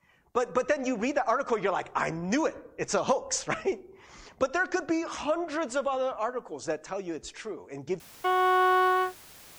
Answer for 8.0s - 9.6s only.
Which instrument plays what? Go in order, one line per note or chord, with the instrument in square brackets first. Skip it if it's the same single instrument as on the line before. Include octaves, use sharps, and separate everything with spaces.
[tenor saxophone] F#4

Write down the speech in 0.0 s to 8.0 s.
But, but then you read the article, you're like, I knew it. It's a hoax, right? But there could be hundreds of other articles that tell you it's true and give